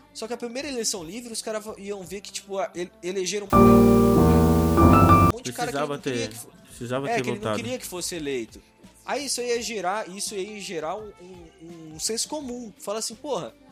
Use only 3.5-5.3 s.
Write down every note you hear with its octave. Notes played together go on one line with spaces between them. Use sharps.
A#1 A#2 G3 A#3 D6
E2 E3 A#3
G1 F2 E3 D6
E6
D6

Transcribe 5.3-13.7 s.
monte de cara que ele Precisava não queria ter, que fo- precisava É, ter que ele não votado. queria que fosse eleito. Aí isso ia gerar, isso ia gerar um, um- um senso comum. Fala assim, porra,